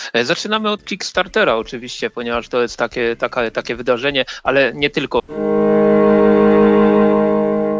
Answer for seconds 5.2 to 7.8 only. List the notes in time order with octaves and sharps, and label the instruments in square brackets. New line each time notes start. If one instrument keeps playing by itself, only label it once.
[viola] D#3 G#3